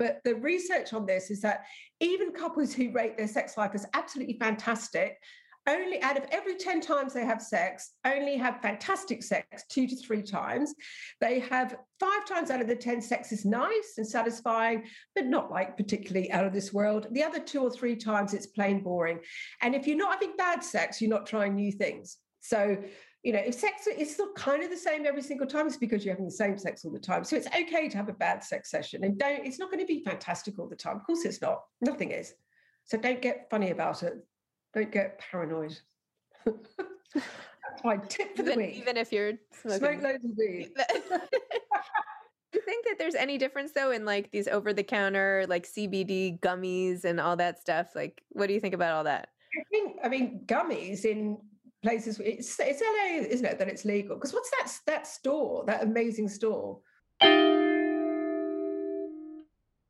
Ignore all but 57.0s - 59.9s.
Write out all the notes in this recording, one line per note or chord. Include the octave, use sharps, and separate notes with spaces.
D#4 F4 G4 E5 G5